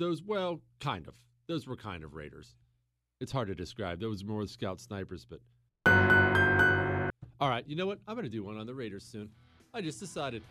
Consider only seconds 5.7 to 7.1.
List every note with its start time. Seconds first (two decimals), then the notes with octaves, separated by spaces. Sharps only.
5.86 G1 F#2 F#3 F#6
6.10 F#6
6.35 G6
6.59 F#6